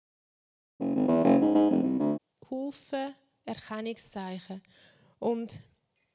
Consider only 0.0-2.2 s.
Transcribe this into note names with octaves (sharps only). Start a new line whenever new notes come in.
F#1
G#1
E2
F#1
G#2
G#2
F1
C2
D2